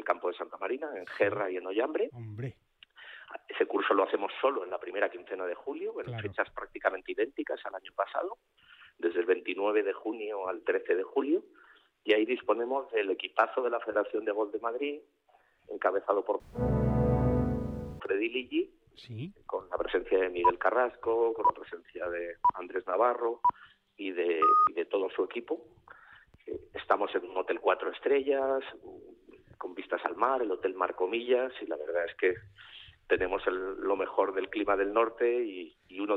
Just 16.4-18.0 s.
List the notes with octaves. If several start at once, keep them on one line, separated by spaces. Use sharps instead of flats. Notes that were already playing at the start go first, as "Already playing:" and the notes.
C2 F2 B2 D3 A3 B3